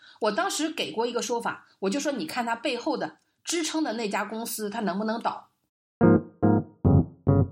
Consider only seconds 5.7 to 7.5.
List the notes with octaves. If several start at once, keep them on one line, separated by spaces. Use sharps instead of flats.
G#2 F3 A#3
G#2 F3 A#3
G1 F2 C#3
G1 C#3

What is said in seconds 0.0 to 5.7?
我当时给过一个说法，我就说你看它背后的支撑的那家公司，它能不能倒？